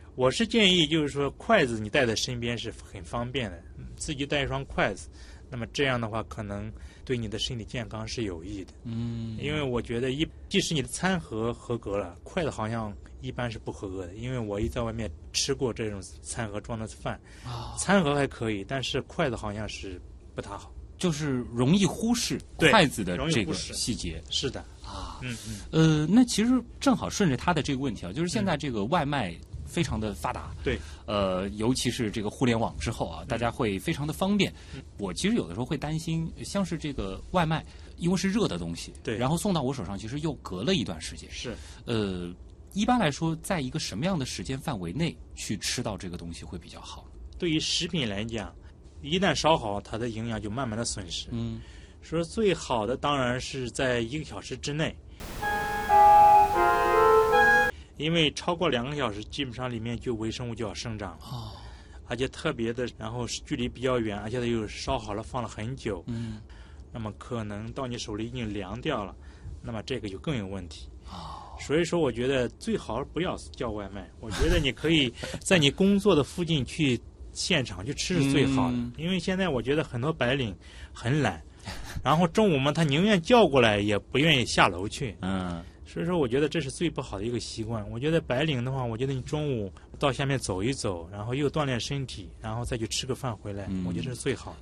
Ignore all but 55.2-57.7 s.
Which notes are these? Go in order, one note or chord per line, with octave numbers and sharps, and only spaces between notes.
G#3 A4 G#5
G4 E5 F#5 G#5
F4 G#4 A#4 C5
A4
A#3 B4 G#5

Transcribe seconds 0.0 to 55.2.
我是建议就是说筷子你带在身边是很方便的，嗯自己带一双筷子，那么这样的话可能对你的身体健康是有益的。嗯因为我觉得一，即使你的餐盒合格了，筷子好像一般是不合格的。因为我一在外面吃过这种餐盒装的饭，啊，餐盒还可以，但是筷子好像是不太好。就是容易忽视筷子的这个细节是的，啊。嗯嗯，呃，那其实正好顺着他的这个问题啊，就是现在这个外卖非常的发达，对，呃，尤其是这个互联网之后啊，大家会非常的方便。我其实有的时候会担心，像是这个外卖，因为是热的东西，对然后送到我手上，其实又隔了一段时间。是。呃，一般来说，在一个什么样的时间范围内去吃到这个东西会比较好？对于食品来讲，一旦烧好，它的营养就慢慢的损失。嗯说最好的当然是在一个小时之内，